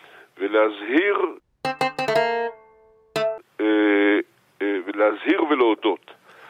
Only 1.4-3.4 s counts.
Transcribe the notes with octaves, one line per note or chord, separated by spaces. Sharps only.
C4
C4
C4
A3
A#3
A3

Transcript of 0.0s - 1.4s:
ולהזהיר,